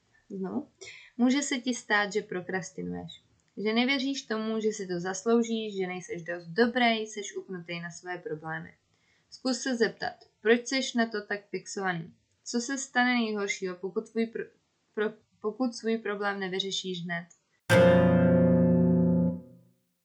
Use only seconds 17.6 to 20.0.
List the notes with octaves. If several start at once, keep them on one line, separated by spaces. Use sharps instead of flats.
F#2 B2 F3